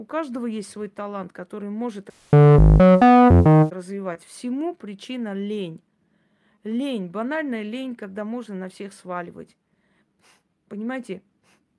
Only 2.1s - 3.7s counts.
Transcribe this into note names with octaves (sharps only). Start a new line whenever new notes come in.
D3
G#1
F#3
B3
F2
D#3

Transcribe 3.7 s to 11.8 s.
развивать. Всему причина лень. Лень, банальная лень, когда можно на всех сваливать. Понимаете?